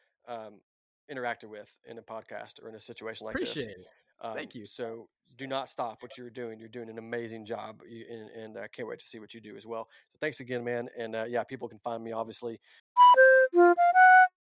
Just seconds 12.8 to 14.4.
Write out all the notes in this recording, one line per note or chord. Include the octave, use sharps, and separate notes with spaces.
B5
C5
F4
F5
F#5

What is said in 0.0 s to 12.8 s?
um, interacted with in a podcast or in a situation like this. Appreciate it. Um, Thank you. So do not stop what you're doing. You're doing an amazing job, you, and, and I can't wait to see what you do as well. So thanks again, man. And uh, yeah, people can find me obviously.